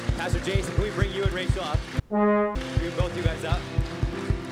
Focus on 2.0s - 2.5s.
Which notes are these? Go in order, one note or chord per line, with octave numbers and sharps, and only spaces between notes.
G#3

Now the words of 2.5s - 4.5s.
Bring both you guys up.